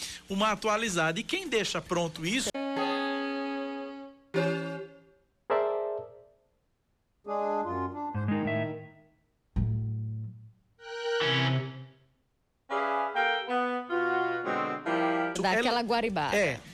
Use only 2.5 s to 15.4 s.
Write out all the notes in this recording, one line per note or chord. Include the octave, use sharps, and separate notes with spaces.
C#4 D#5
B3 G#4 C#5 G5 A5
E3 C#4 G4 C5 C#5
G#4 A#4 C5 D5 E5 A5
G#3 D4 G#4
F#2 F4
D4
G#2 C5
D#3 G#3 D#4
A2 E5
A2 F#3
A#4 G5 F#6
C3 E3 C#4
C#4 G#4 B4 D5 E5 F5
A#3 G4 A4 G5
B3
B2 F4 F#4
B2 D3 F#3 G#3 C4
F3 G3 A#3 E4 G4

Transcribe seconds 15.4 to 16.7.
Você dá é, aquela guaribada. É.